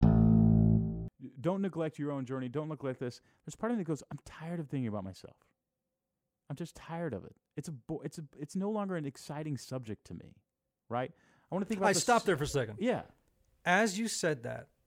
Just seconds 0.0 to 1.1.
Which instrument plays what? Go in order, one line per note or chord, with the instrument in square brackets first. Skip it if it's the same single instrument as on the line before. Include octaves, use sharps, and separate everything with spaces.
[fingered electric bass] A1